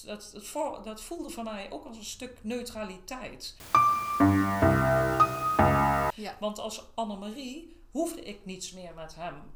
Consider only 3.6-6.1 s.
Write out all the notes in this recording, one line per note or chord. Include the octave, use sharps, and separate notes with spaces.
D6
G2
C2
D#6
C#2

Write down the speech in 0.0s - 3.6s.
Dat, dat, voor, dat voelde voor mij ook als een stuk neutraliteit.